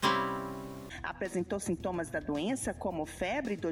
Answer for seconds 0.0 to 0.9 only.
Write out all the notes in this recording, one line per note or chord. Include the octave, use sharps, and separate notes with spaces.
C3 G3 C4 C#4 E4 F5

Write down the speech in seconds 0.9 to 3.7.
apresentou sintomas sintomas da doença, como febre e dor